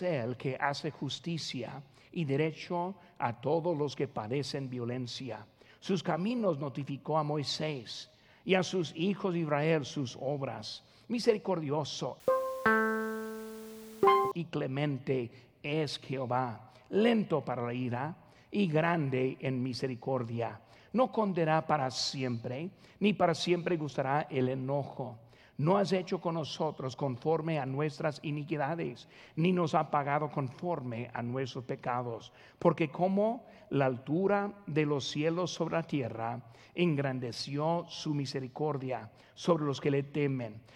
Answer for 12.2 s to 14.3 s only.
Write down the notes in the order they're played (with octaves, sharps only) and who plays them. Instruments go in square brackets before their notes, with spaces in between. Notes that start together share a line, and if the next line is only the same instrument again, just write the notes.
[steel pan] C5
[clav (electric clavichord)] A3
[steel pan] G4 C6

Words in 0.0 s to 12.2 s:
el que hace justicia y derecho a todos los que padecen violencia. Sus caminos notificó a Moisés y a sus hijos de Israel sus obras. Misericordioso